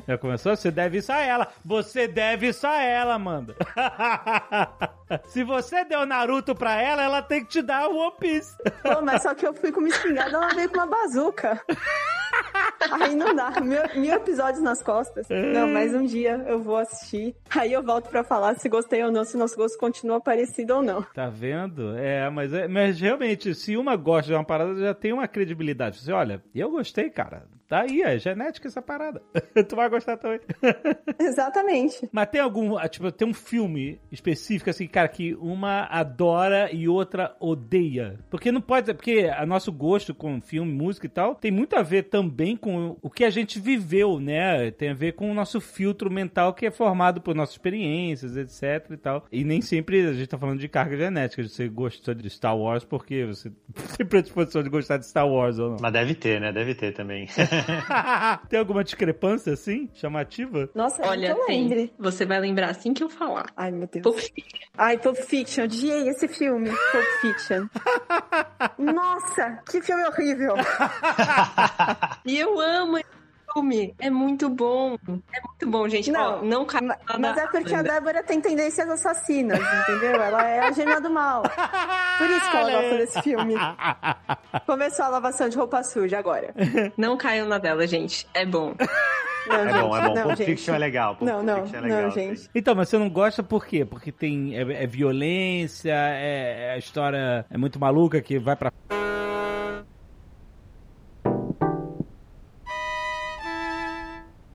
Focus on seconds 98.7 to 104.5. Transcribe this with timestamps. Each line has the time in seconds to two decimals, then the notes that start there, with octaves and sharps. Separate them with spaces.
98.91 D3 E3 G#3
101.25 B2 D3 G3 A#3 B3 E4
101.61 D3 E3 D4 F#4 G4 B4
102.67 D#5 B5
103.40 E4 A5